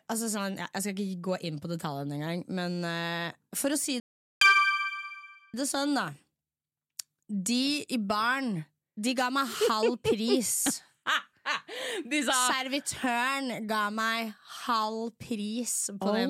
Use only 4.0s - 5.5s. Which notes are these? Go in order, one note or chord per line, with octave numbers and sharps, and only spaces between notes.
D6 G6 D7